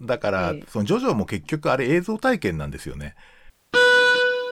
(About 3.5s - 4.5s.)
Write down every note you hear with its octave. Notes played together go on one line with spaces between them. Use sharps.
B4